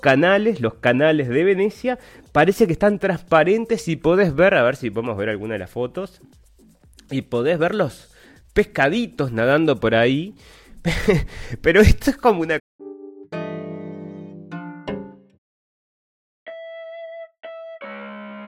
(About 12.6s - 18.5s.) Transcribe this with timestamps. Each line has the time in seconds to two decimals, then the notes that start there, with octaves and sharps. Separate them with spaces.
12.80 D4 G4 G#4
13.32 G2 E3 A3 F4 D#5
14.51 F3 D4
14.88 C#3 G3 C4
16.48 E5
17.45 E5
17.82 G#3 C#5